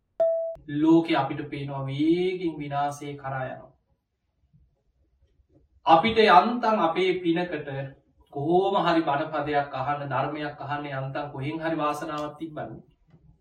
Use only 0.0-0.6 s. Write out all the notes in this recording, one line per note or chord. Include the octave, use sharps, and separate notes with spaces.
E5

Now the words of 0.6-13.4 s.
ලෝකෙ අපිට පේනවා වේගින් විනාසේ කරායනවා අපිට යන්තන් අපේ පිනකට කෝම හරි බණපදයක් අහන්න ධර්මයක් අහන්න යන්තන් කොහෙන් හරි වාසනාවත් තිබන්න